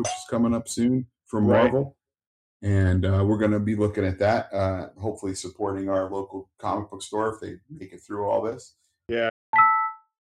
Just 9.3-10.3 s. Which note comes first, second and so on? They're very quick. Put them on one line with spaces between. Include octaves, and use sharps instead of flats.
A5 B6 E6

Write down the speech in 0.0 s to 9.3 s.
which is coming up soon from Right. Marvel, and uh, we're going to be looking at that. Uh, hopefully, supporting our local comic book store if they make it through all this. Yeah,